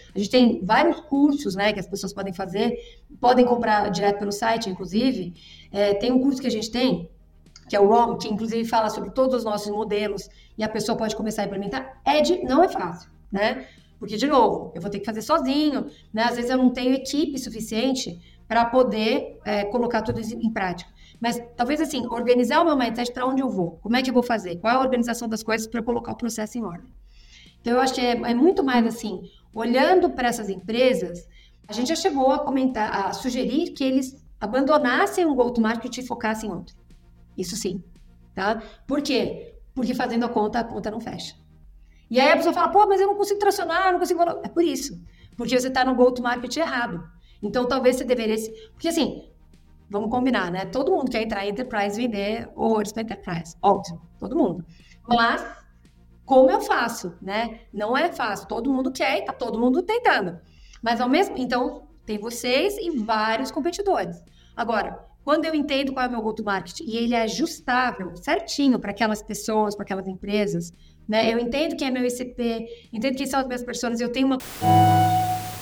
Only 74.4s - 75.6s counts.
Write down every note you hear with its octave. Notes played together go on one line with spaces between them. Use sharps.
G#2 E3 F#5